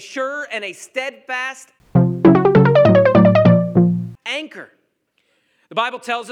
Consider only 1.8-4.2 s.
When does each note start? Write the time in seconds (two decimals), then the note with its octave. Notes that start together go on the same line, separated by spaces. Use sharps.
1.95 C3 F3
2.25 C#3 F#3 E4
2.35 F#4
2.45 G4
2.55 C#3 F#3 A4
2.65 A#4
2.75 D5
2.85 A2 D#5
2.89 F#3
2.95 C#5
3.05 C5
3.15 A2 F#3 D5
3.25 D5
3.35 D#5
3.45 A#2 F3 D5
3.75 A#2 F3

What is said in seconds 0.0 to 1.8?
sure and a steadfast